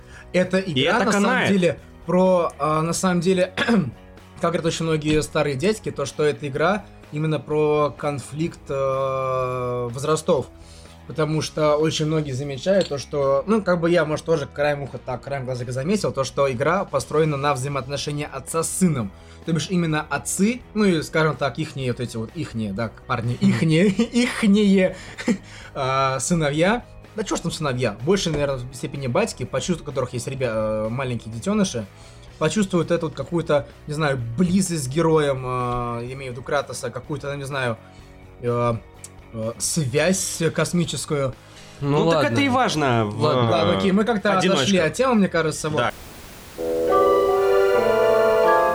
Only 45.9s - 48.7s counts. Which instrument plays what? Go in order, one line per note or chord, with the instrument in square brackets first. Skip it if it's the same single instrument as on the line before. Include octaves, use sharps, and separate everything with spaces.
[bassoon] E2
[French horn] G4 [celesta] C#5 F#5 D6 [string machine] B5
[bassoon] F#4 [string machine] B4 D5 F6
[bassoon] A#2 [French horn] A3 [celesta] G5 B5
[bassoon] F3 [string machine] G#4 A4 D#6 [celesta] A5 D6 G#6